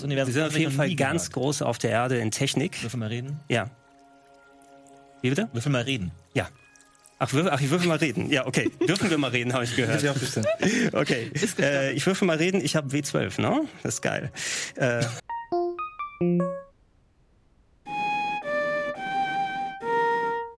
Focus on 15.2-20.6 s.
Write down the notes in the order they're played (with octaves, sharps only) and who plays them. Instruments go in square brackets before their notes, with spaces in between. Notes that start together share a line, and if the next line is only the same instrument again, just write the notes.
[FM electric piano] A#5
F4
D#6
D6
F3
C#5
[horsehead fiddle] G#5
D5
G5
A#4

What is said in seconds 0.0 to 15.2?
Universums. wir sind auf ich jeden Fall ganz gehört. groß auf der Erde in Technik. Würfel mal reden? Ja. Wie bitte? Würfel mal reden. Ja. Ach, würfel, ach, ich würfel mal reden. Ja, okay. Dürfen wir mal reden, habe ich gehört. Ja, bestimmt. Okay. Äh, ich würfel mal reden. Ich habe W12, ne? Das ist geil. Äh,